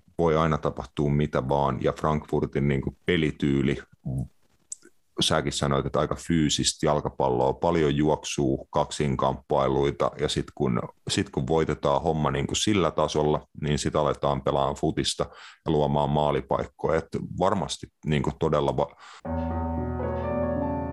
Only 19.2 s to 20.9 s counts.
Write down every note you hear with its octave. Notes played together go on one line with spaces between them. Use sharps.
E2 C#5
E2
B2
B4
A3 C#5
D5
E2
C#5
C#3
A5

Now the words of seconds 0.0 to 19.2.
voi aina tapahtua mitä vaan, ja Frankfurtin niin kuin pelityyli säkin sanoit, että aika fyysistä jalkapalloa, paljon juoksuu, kaksinkamppailuita ja sitten kun, sit kun voitetaan homma niin kuin sillä tasolla, niin sitten aletaan pelaamaan futista ja luomaan maalipaikkoja. Et varmasti niin kuin todella va-